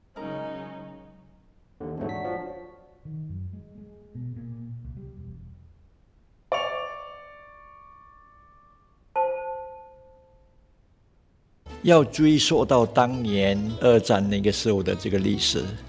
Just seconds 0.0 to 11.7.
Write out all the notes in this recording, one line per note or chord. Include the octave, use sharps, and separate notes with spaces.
C#3 F#3 G#3 C#4 D#4 A#4 D#5 A#5
D#2 D3
E2 G#2 D3 F#3 A3
B6
F3 F#4
D#3
F#2
G#3
G#3
B2
A#2
C2
G3
E1
D5 C#6 F7
C5 A5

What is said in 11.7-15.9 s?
要追溯到当年二战那个时候的这个历史。